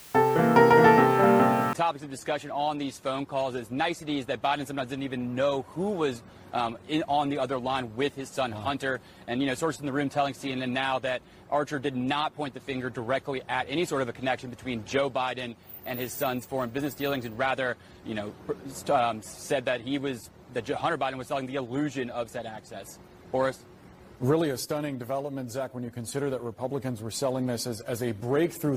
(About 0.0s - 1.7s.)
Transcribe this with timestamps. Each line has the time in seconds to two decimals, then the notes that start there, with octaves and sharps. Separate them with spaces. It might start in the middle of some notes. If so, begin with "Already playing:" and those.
0.14 C3 A4
0.36 E3 A#3
0.56 C3 A#4
0.71 A#4
0.77 E3 A#3
0.84 A4
0.98 C3
1.19 G3 A#3
1.39 C3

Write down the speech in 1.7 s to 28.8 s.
topics of discussion on these phone calls as niceties that Biden sometimes didn't even know who was um, in, on the other line with his son Hunter. And, you know, sources in the room telling CNN now that Archer did not point the finger directly at any sort of a connection between Joe Biden and his son's foreign business dealings and rather, you know, um, said that he was, that Hunter Biden was selling the illusion of said access. Boris? Really a stunning development, Zach, when you consider that Republicans were selling this as, as a breakthrough